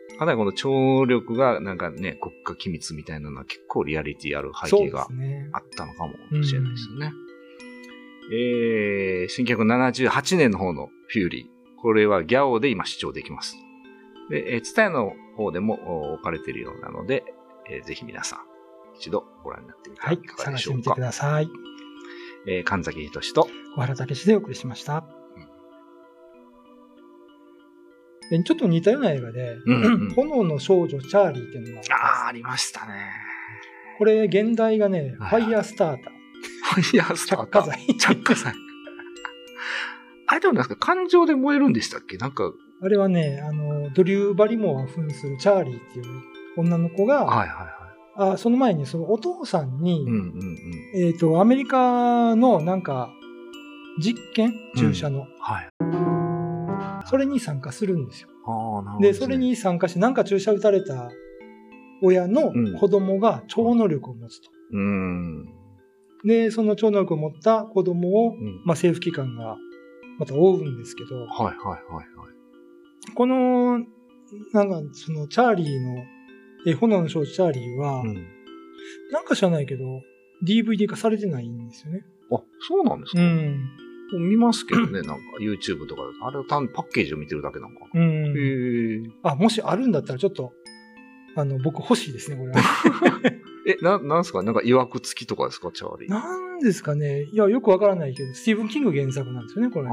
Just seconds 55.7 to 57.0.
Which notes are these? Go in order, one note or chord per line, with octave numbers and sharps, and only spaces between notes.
E3
F3
E3
G3